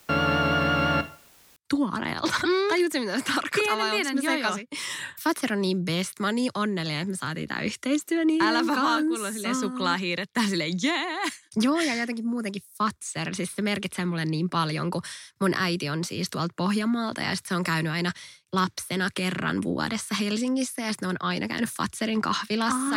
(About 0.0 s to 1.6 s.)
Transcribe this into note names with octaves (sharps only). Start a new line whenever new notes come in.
E2 D3 A3 C#4 F5 F6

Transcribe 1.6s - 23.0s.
tuoreelta. Mm. Tajutko mitä se tarkoittaa? Tiedän, vai tiedän, joo, joo. Fatser on niin best. Mä oon niin onnellinen, että me saatiin tää yhteistyö niin Äläpä vaan kuulla silleen suklaahiirettä silleen yeah. Joo, ja jotenkin muutenkin Fatser, siis se merkitsee mulle niin paljon, kun mun äiti on siis tuolta Pohjanmaalta ja sitten se on käynyt aina lapsena kerran vuodessa Helsingissä ja sitten on aina käynyt Fatserin kahvilassa Aa.